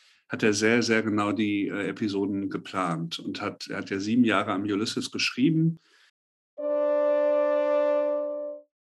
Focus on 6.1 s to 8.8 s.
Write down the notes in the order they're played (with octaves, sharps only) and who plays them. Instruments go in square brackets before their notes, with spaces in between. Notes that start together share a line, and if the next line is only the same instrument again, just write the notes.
[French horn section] D4 C5 D5